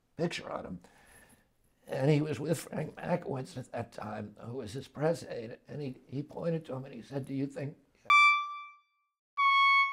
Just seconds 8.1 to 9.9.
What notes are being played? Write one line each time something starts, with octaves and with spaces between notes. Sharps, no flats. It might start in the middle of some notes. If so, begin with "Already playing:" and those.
Already playing: D6
C#6